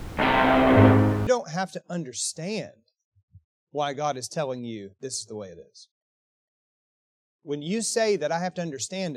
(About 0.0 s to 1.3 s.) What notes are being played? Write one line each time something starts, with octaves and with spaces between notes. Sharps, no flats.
B1 C3
G#2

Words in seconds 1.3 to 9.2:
don't have to understand why God is telling you this is the way it is. When you say that I have to understand